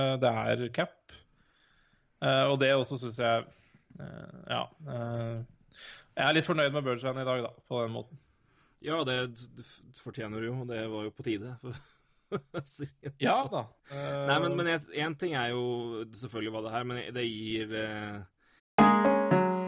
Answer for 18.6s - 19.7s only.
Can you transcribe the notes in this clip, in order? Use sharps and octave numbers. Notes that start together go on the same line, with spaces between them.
G#3 A#3 G#4
C#4
F#3